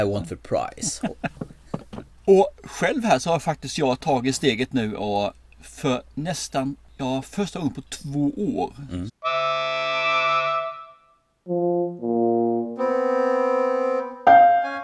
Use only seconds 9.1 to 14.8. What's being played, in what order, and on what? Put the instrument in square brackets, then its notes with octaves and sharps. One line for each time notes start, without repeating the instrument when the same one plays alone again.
[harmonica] E5 D6
[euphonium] F3
A#2
[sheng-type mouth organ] B3 C4
[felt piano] F5 G6
[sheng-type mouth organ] C#4 G#5